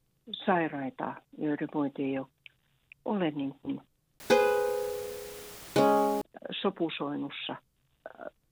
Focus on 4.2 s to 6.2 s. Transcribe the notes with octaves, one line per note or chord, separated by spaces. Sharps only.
G#4 B4 C5
G#3 C#4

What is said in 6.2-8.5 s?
sopusoinnussa äh,